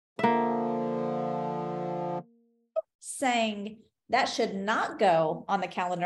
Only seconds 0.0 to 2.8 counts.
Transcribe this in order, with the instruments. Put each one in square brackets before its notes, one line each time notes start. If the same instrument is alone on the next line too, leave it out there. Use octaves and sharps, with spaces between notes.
[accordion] D3 F3 [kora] A#3 E5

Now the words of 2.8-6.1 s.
saying, that should not go on the calendar.